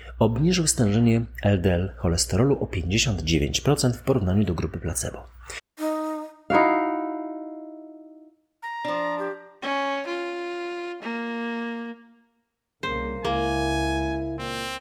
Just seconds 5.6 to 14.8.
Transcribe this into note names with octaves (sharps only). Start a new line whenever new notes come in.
D#4
D#4 E4 F#4 F5
A#5
F3 D4
G4
C#4
F4
A#3
C2 C#3 A#3 C5
C#2 A#3 E4 G#5
A#2 C4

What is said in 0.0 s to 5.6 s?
obniżył stężenie LDL cholesterolu o 59% w porównaniu do grupy placebo.